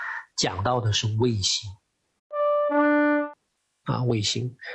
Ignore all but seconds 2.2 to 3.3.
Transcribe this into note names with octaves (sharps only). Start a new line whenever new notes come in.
D5
D4